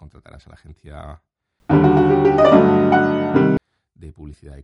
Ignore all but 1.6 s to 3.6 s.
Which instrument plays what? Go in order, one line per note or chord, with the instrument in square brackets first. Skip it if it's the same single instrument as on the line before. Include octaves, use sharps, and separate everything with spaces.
[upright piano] D#2 D3 G3
F#4
F#4
G4
G4
D#5
D5
G2 D3 F#3 A3 D#5
F#5
C3 D#3 G3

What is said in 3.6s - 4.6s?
de publicidad y